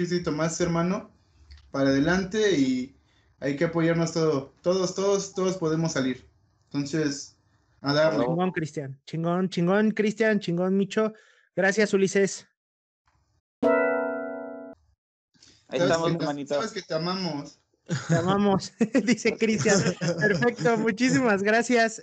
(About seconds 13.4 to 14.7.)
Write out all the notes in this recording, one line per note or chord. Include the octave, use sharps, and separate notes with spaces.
B3 C#4 A#4 B4 E5